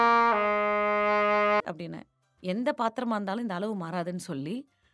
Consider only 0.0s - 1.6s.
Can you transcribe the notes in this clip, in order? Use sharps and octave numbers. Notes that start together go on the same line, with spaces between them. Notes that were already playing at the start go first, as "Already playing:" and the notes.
Already playing: A#3
G#3